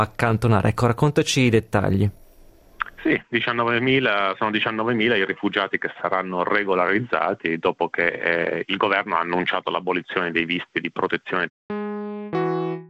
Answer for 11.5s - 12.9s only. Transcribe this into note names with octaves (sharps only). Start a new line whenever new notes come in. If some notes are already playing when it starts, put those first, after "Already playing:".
G#3
E3 F#4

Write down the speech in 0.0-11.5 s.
accantonare. Ecco, raccontaci i dettagli. Sì, 19.000, sono 19.000 i rifugiati che saranno regolarizzati dopo che eh, il governo ha annunciato l'abolizione dei visti di protezione